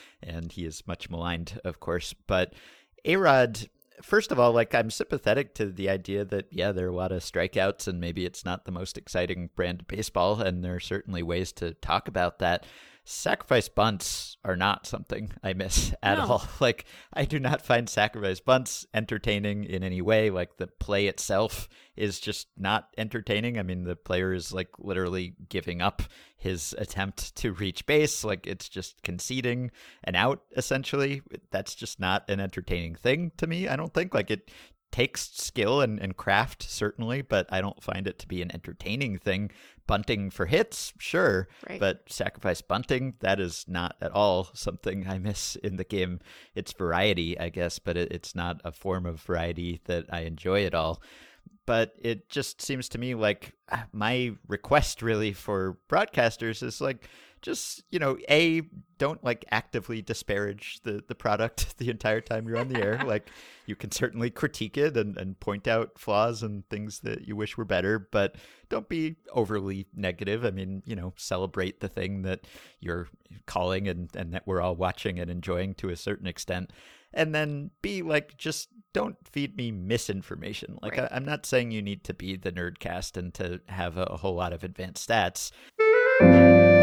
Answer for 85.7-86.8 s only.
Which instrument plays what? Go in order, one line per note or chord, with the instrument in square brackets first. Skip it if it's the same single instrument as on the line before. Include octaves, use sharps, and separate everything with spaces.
[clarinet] A4
B4
C5
[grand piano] G2 F3 C4 F4 [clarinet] D5